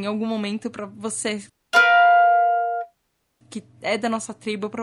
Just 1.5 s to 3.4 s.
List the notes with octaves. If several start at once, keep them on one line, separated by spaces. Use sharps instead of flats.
A#4 B4 F5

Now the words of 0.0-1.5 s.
em algum momento para você